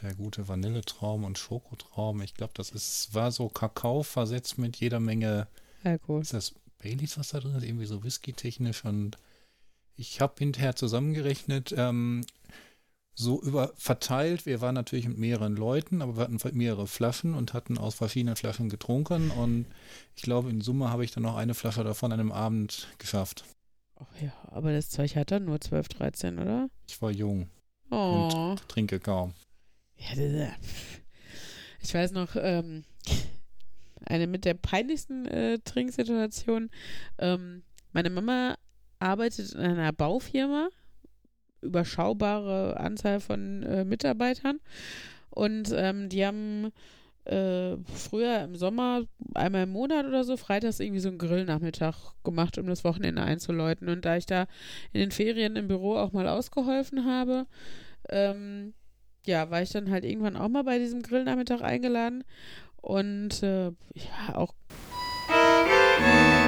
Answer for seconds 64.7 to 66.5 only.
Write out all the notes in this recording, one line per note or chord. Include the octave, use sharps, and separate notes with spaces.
B5
E4 A#4 D#5 E5
G4 A4 B4 C5 F5 A5
D#2 D#3 B3 C#5 E5 A5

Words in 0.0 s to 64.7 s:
der gute Vanilletraum und Schokotraum. Ich glaube, das ist, war so Kakao versetzt mit jeder Menge. Alkohol. Ist das Baileys, was da drin ist? Irgendwie so Whisky-technisch. Und ich habe hinterher zusammengerechnet, ähm, so über verteilt. Wir waren natürlich mit mehreren Leuten, aber wir hatten mehrere Flaschen und hatten aus verschiedenen Flaschen getrunken. Und ich glaube, in Summe habe ich dann noch eine Flasche davon an einem Abend geschafft. Oh ja, aber das Zeug hat dann nur 12, 13, oder? Ich war jung, Oh. trinke kaum. Ja, das, ich weiß noch, ähm, eine mit der peinlichsten äh, Trinksituation. Ähm, meine Mama arbeitet in einer Baufirma, überschaubare Anzahl von äh, Mitarbeitern. Und ähm, die haben äh, früher im Sommer einmal im Monat oder so freitags irgendwie so einen Grillnachmittag gemacht, um das Wochenende einzuläuten. Und da ich da in den Ferien im Büro auch mal ausgeholfen habe, ähm, ja, war ich dann halt irgendwann auch mal bei diesem Grillnachmittag eingeladen und äh, ja, auch